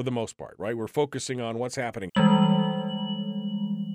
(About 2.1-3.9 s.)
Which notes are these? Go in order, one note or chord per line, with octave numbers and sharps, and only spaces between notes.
E3 G3 G#3 F#7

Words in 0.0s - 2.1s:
the most part, right? We're focusing on what's happening